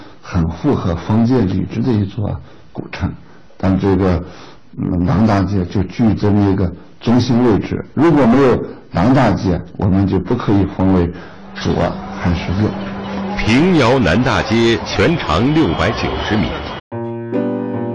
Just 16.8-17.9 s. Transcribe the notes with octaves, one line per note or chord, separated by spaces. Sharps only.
A#2
G3 B3 D4
A#2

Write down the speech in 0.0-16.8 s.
很符合封建礼制的一座古城。但这个南大街就居这么一个中心位置。如果没有南大街，我们就不可以分为左还是右。平遥南大街全长六百九十米，